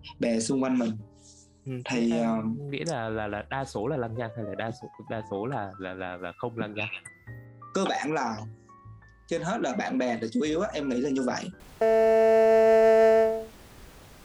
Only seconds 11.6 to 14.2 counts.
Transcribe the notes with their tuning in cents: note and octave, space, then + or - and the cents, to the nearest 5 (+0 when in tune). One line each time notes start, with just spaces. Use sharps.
A3 +20